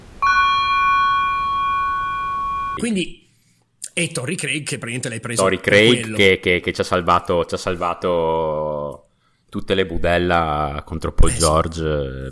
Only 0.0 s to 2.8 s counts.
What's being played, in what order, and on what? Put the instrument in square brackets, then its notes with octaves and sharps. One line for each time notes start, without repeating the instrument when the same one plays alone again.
[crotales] C#6 F#6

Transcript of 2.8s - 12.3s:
Quindi e Tori Craig che praticamente l'hai preso Tori Craig che, che, che, ci ha salvato ci ha salvato tutte le budella contro Paul eh, George sì.